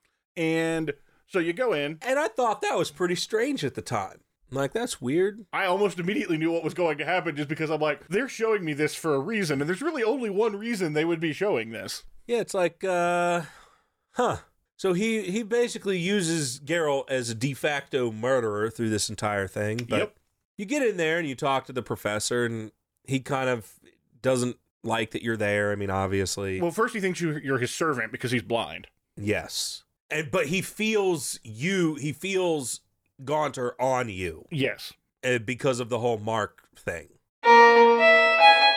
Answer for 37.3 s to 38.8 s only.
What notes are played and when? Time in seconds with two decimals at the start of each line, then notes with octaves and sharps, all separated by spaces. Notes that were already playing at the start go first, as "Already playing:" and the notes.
37.45 A#3 A#4
37.99 E5
38.40 G#5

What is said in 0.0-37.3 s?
And so you go in. And I thought that was pretty strange at the time. Like that's weird. I almost immediately knew what was going to happen just because I'm like, they're showing me this for a reason, and there's really only one reason they would be showing this. Yeah, it's like, uh, huh. So he he basically uses Geralt as a de facto murderer through this entire thing. But Yep. You get in there and you talk to the professor, and he kind of doesn't like that you're there. I mean, obviously, Well, first he thinks you, you're his servant because he's blind. yes, and but he feels you. He feels Gaunter on you Yes. uh, because of the whole Mark thing.